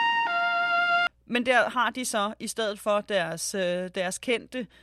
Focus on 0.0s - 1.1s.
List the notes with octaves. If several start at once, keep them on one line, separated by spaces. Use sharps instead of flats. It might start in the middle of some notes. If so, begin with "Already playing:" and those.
Already playing: A#5
F5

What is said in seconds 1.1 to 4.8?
Men der har de så i stedet for deres, øh, deres kendte